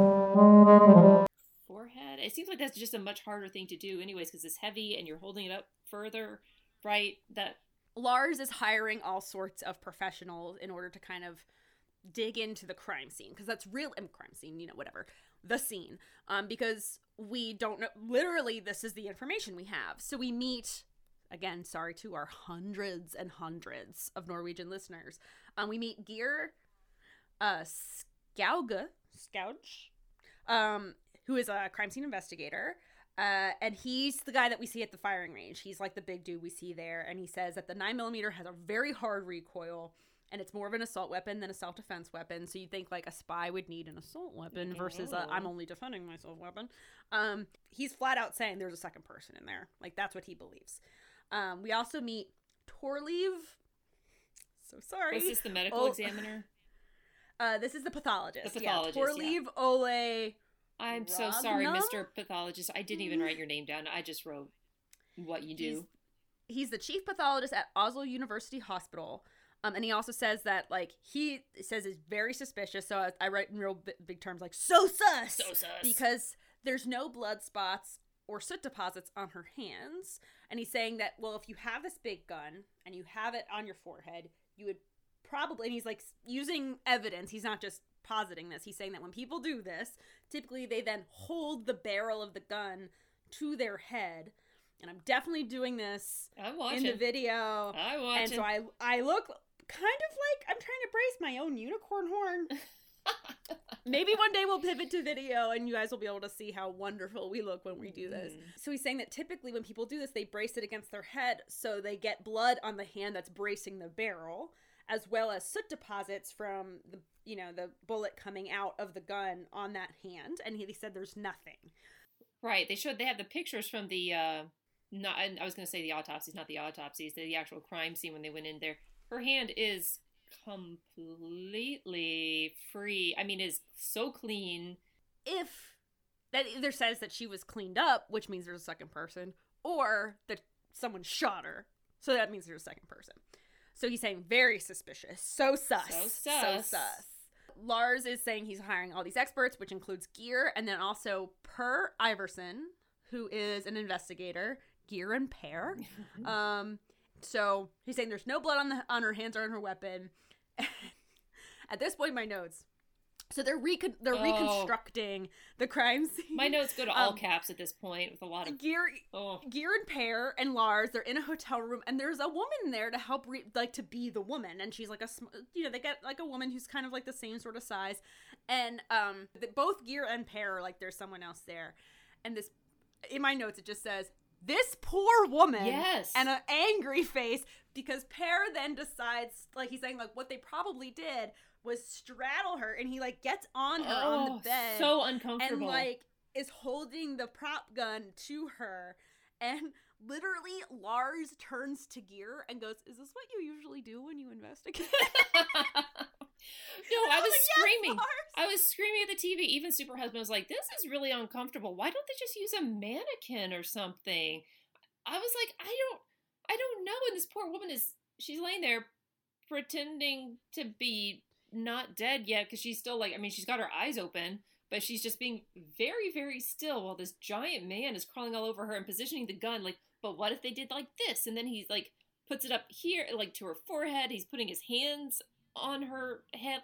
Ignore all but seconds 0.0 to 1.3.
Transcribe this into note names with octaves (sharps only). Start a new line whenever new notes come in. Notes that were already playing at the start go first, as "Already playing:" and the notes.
Already playing: G3
G#3
G#3
G#3
G3
F3
G3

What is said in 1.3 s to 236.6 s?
forehead. It seems like that's just a much harder thing to do, anyways, because it's heavy and you're holding it up further, right? That Lars is hiring all sorts of professionals in order to kind of dig into the crime scene because that's real crime scene, you know, whatever the scene. Um, because we don't know. Literally, this is the information we have. So we meet again. Sorry to our hundreds and hundreds of Norwegian listeners. Um, we meet Geir uh, Skauge, Skauge, um, who is a crime scene investigator. Uh, and he's the guy that we see at the firing range. He's like the big dude we see there. And he says that the 9mm has a very hard recoil and it's more of an assault weapon than a self defense weapon. So you'd think like a spy would need an assault weapon versus a I'm only defending myself weapon. Um, he's flat out saying there's a second person in there. Like that's what he believes. Um, we also meet Torleiv. So sorry. Was this the medical oh, examiner? Uh, this is the pathologist. The pathologist. Yeah, Torleiv yeah. Ole. I'm so sorry, Mr. Pathologist. I didn't even write your name down. I just wrote what you do. He's, he's the chief pathologist at Oslo University Hospital. Um, and he also says that like he says is very suspicious. So I, I write in real big, big terms like so sus, so sus, because there's no blood spots or soot deposits on her hands. And he's saying that well, if you have this big gun and you have it on your forehead, you would probably. And he's like using evidence. He's not just positing this. He's saying that when people do this, typically they then hold the barrel of the gun to their head and I'm definitely doing this I'm watching. in the video. I watch. And so I I look kind of like I'm trying to brace my own unicorn horn. Maybe one day we'll pivot to video and you guys will be able to see how wonderful we look when we do this. Mm. So he's saying that typically when people do this, they brace it against their head so they get blood on the hand that's bracing the barrel, as well as soot deposits from the you know the bullet coming out of the gun on that hand. And he said there's nothing. Right. They showed they have the pictures from the uh not I was going to say the autopsies, not the autopsies, the, the actual crime scene when they went in there her hand is completely free. I mean, is so clean. If that either says that she was cleaned up, which means there's a second person, or that someone shot her, so that means there's a second person. So he's saying very suspicious, so sus, so sus. so sus. Lars is saying he's hiring all these experts, which includes Geir and then also Per Iverson, who is an investigator, Geir and Per. um, so he's saying there's no blood on the on her hands or on her weapon. At this point, my notes. So they're recon- they're Oh. reconstructing the crime scene. My notes go to all Um, caps at this point with a lot of Geir, oh Geir and Per and Lars, they're in a hotel room, and there's a woman there to help, re- like, to be the woman, and she's like a, sm- you know, they get like a woman who's kind of like the same sort of size, and um, the, both Geir and Per are like there's someone else there, and this, in my notes, it just says this poor woman, Yes. and an angry face because Per then decides, like, he's saying like what they probably did was straddle her, and he like gets on her on oh, the bed, so uncomfortable and like is holding the prop gun to her and literally lars turns to Geir and goes is this what you usually do when you investigate no, I oh was like, screaming. Lars." I was screaming at the TV. Even Super Husband was like, "This is really uncomfortable. Why don't they just use a mannequin or something?" I was like, "I don't, I don't know." And this poor woman is she's laying there pretending to be not dead yet because she's still like, I mean, she's got her eyes open, but she's just being very, very still while this giant man is crawling all over her and positioning the gun. Like, but what if they did like this? And then he's like puts it up here, like to her forehead. He's putting his hands on her head.